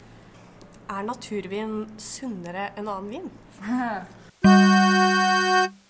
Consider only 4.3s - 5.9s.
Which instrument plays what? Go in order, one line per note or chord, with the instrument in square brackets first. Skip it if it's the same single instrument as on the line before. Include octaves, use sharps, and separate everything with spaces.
[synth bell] G3 [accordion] F#4 G6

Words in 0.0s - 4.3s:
Er naturvin sunnere enn annen vin?